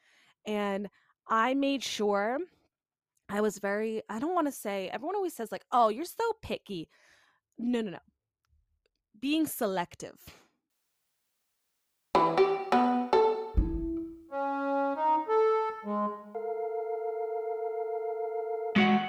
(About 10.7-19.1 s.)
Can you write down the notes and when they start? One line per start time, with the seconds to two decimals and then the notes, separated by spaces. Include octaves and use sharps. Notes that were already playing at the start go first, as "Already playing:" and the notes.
12.15 E3
12.38 G4
12.72 B3
13.13 A4
13.57 E4
14.31 C#4
14.96 D#4
15.28 A4
15.85 G#3
16.35 A4 A#4 F5
18.76 G#3 F#4 F#5 G6